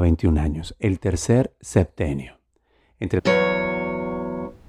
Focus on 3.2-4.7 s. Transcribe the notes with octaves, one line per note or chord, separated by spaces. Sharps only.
E2 F#3 C#5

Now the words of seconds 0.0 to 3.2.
21 años, el tercer septenio. Entre